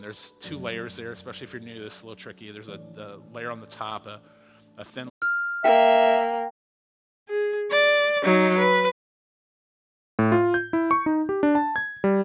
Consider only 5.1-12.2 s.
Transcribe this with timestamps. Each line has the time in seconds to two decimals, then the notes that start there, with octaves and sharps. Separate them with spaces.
5.22 F6
5.64 A#3 E5 G5
7.29 G#4
7.71 D5
8.24 F#3 D#4
8.58 B4
10.19 A2
10.32 F4
10.54 G6
10.73 E4
10.91 C#6
11.06 D#4
11.29 G4
11.43 D4
11.55 A5
11.76 G#6
12.04 G3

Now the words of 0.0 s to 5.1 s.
There's two layers there, especially if you're new to this, a little tricky. There's a, a layer on the top, a, a thin